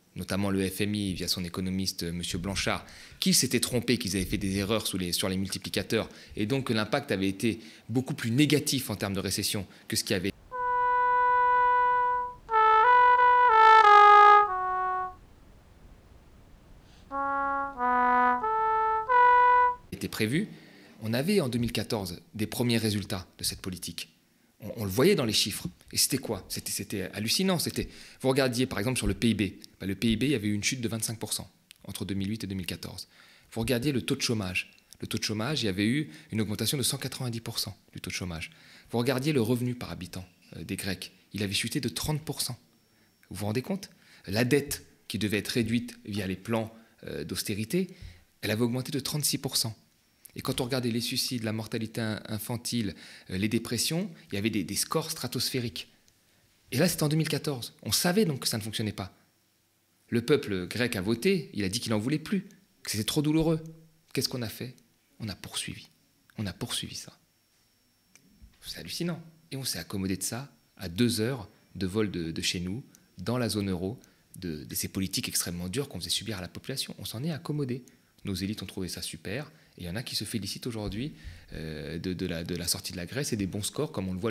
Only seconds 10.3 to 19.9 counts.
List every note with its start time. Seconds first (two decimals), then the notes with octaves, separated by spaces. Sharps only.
10.54 B4
12.51 A4
12.84 B4
13.18 B4
13.49 A4
13.83 G#4
14.49 F#4
17.12 C#4
17.77 B3
18.43 A4
19.09 B4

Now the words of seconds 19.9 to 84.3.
été prévu, on avait en 2014 des premiers résultats de cette politique. On, le voyait dans les chiffres. Et c'était quoi? C'était hallucinant. C'était, vous regardiez par exemple sur le PIB. Bah, le PIB, il y avait eu une chute de 25% entre 2008 et 2014. Vous regardiez le taux de chômage. Le taux de chômage, il y avait eu une augmentation de 190% du taux de chômage. Vous regardiez le revenu par habitant euh, des Grecs, il avait chuté de 30%. Vous vous rendez compte? La dette, qui devait être réduite via les plans euh, d'austérité, elle avait augmenté de 36%. Et quand on regardait les suicides, la mortalité infantile, euh, les dépressions, il y avait des, des scores stratosphériques. Et là, c'était en 2014. On savait donc que ça ne fonctionnait pas. Le peuple grec a voté, il a dit qu'il n'en voulait plus que c'était trop douloureux. Qu'est-ce qu'on a fait? On a poursuivi. On a poursuivi ça. C'est hallucinant. Et on s'est accommodé de ça à deux heures de vol de, chez nous, dans la zone euro, de, ces politiques extrêmement dures qu'on faisait subir à la population. On s'en est accommodé. Nos élites ont trouvé ça super. Il y en a qui se félicitent aujourd'hui euh, de, la, sortie de la Grèce et des bons scores, comme on le voit